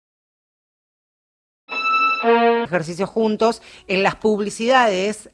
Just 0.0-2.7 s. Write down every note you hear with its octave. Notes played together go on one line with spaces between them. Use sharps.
E6
A#3